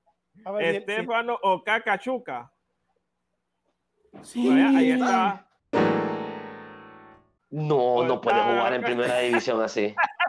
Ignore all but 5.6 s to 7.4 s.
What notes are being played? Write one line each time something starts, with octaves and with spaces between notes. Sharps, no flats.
A2 E3 F#3 G#3 A#3 D4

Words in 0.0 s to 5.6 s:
a ver. Estefano sí. o Cacachuca. Sí. Vaya, ahí está.